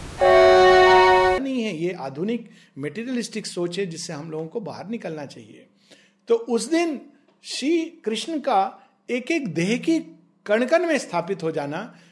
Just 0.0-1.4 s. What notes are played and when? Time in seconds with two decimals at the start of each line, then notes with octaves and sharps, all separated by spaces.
0.21 F#4 C#5 E5 G5
0.86 A#5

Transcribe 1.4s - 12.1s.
नहीं है, ये आधुनिक मेटीरियलिस्टिक सोच है जिससे हम लोगों को बाहर निकलना चाहिए। तो उस दिन श्री कृष्ण का एक एक देह की कणकण में स्थापित हो जाना,